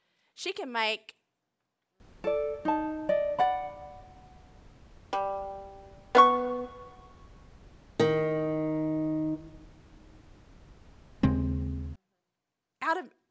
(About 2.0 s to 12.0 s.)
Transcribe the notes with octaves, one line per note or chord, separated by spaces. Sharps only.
A4 D5
D#4 A5
D5 D#5
D5 F#5 B5
G3
B3 F5 C#6
D#3
D#2 C#3 G#3 C4